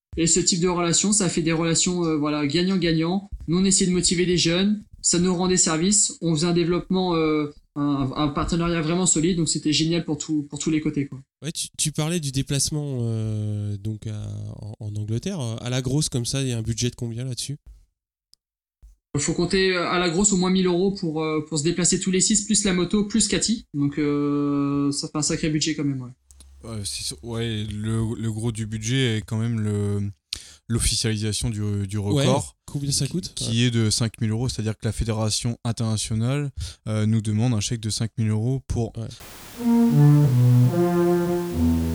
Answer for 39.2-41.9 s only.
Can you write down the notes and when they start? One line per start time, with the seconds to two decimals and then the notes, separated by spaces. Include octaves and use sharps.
39.58 A#3
39.93 D3
40.28 B2
40.70 F3
41.51 E2